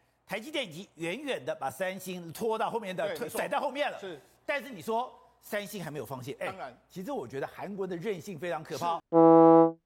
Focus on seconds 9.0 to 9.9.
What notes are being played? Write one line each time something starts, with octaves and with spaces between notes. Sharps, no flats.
E3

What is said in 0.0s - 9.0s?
台积电已经远远的把三星拖到后面的甩在后面了，是，但是你说。三星还没有放弃，哎，当然，其实我觉得韩国的韧性非常可怕。